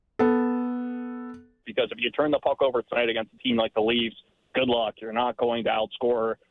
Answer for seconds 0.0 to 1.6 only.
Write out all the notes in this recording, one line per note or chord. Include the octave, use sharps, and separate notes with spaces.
B3 A4